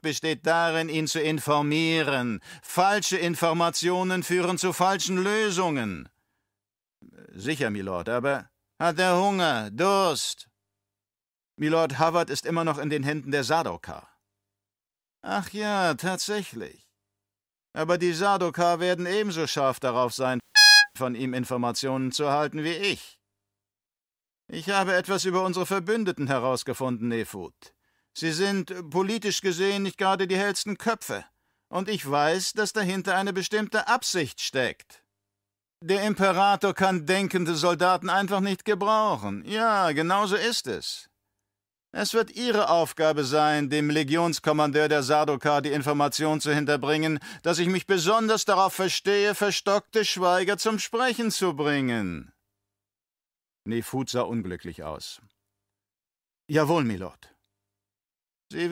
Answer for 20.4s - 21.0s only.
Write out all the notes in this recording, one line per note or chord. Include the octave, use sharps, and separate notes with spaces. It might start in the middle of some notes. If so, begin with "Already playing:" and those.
G#5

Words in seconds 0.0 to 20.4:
besteht darin, ihn zu informieren. Falsche Informationen führen zu falschen Lösungen. Sicher, Milord, aber hat er Hunger, Durst? Milord Howard ist immer noch in den Händen der Sadokar. Ach ja, tatsächlich. Aber die Sadokar werden ebenso scharf darauf sein,